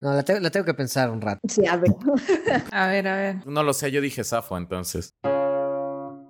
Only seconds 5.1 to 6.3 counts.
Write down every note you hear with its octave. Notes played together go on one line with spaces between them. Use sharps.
C#3 F4 G#4